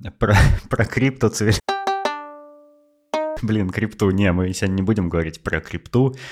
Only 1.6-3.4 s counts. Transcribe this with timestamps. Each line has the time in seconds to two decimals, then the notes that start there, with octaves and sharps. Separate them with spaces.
1.69 G4
1.87 G4
2.05 D4
3.14 D#4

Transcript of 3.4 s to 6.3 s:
Блин, крипту. Не, мы сегодня не будем говорить про крипту.